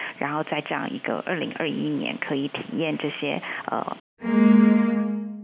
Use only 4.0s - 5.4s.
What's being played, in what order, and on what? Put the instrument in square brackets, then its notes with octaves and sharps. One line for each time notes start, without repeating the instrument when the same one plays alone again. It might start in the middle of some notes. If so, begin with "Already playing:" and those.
[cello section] G#3 A#3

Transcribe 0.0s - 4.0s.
然后在这样一个二零二一年，可以体验这些呃。